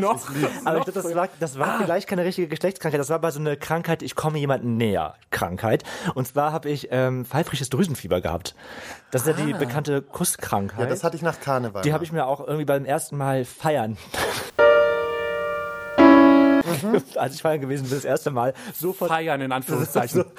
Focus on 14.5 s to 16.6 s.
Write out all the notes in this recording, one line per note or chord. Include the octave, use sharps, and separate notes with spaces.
A#4 D5
C#4 E4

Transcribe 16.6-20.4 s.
als ich feiern gewesen bin, das erste Mal sofort Feiern in Anführungszeichen.